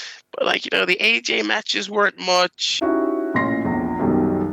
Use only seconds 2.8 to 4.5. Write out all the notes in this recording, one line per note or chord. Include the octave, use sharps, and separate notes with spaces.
C#4 D#4 E4 F#4 G4
A1 A#2 C#4 C6 A#6 C7
A#1 E2
B1 F#2 B2 D#3 G3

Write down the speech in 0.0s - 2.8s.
But like you know, the AJ matches weren't much.